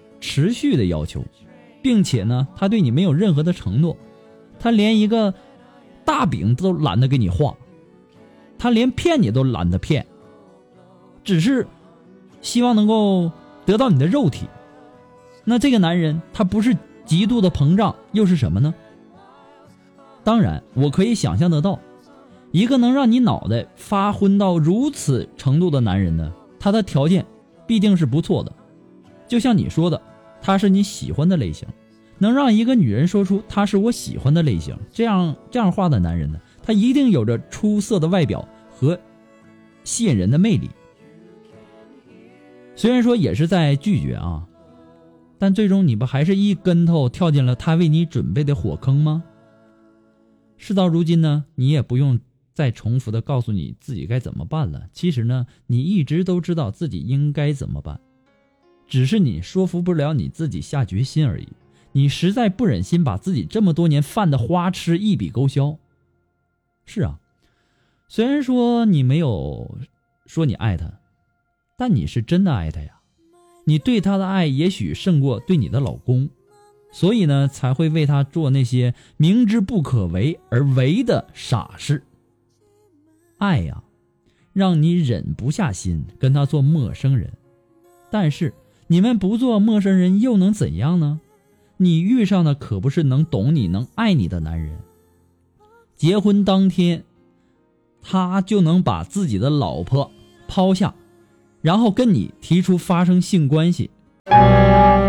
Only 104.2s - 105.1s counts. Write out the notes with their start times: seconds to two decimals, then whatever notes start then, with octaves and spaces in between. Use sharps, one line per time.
104.31 B1 B2 G3 G#5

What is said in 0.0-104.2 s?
持续的要求，并且呢，他对你没有任何的承诺，他连一个大饼都懒得给你画，他连骗你都懒得骗，只是希望能够得到你的肉体。那这个男人他不是极度的膨胀，又是什么呢？当然，我可以想象得到，一个能让你脑袋发昏到如此程度的男人呢，他的条件必定是不错的。就像你说的，他是你喜欢的类型，能让一个女人说出他是我喜欢的类型，这样这样话的男人呢，他一定有着出色的外表和吸引人的魅力。虽然说也是在拒绝啊，但最终你不还是一跟头跳进了他为你准备的火坑吗？事到如今呢，你也不用再重复的告诉你自己该怎么办了。其实呢，你一直都知道自己应该怎么办，只是你说服不了你自己下决心而已。你实在不忍心把自己这么多年犯的花痴一笔勾销。是啊，虽然说你没有说你爱他，但你是真的爱他呀。你对他的爱也许胜过对你的老公。所以呢，才会为他做那些明知不可为而为的傻事。爱呀，让你忍不下心跟他做陌生人。但是你们不做陌生人又能怎样呢？你遇上的可不是能懂你、能爱你的男人。结婚当天，他就能把自己的老婆抛下，然后跟你提出发生性关系。